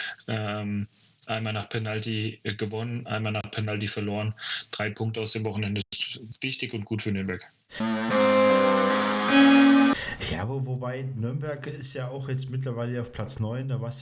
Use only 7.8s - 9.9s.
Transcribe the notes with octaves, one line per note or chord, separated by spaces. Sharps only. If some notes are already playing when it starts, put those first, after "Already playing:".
Already playing: A2
G#2 C4
G2
G#2
A#2 C#4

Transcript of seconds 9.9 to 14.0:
Ja, aber wobei Nürnberg ist ja auch jetzt mittlerweile auf Platz 9, da war es